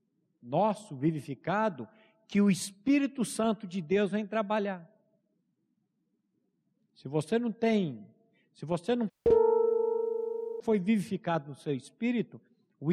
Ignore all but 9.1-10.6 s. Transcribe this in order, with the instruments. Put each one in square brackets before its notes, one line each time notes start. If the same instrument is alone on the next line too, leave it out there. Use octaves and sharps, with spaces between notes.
[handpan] A4 A#4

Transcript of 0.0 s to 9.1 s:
nosso vivificado que o Espírito Santo de Deus vem trabalhar. Se você não tem, se você não